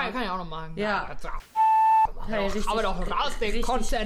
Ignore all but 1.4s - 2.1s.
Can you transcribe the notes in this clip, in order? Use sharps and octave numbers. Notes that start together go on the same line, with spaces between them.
A5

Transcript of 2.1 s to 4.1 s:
Ja, doch, richtig, hau doch raus, den richtig, Content.